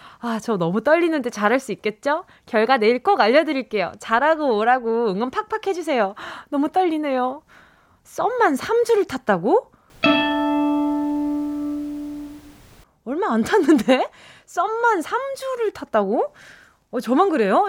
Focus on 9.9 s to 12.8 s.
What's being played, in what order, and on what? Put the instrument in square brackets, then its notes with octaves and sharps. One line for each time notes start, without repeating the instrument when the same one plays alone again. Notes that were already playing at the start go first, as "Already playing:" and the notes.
[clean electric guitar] D4 E5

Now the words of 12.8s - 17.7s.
얼마 안 탔는데? 썸만 3주를 탔다고? 어, 저만 그래요?